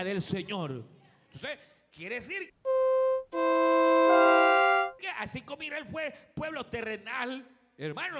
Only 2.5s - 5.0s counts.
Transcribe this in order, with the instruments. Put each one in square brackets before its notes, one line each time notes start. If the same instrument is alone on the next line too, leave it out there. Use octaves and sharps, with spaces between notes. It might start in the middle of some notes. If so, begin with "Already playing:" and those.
[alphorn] C5
[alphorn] E4 [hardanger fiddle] C5
[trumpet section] G4 F5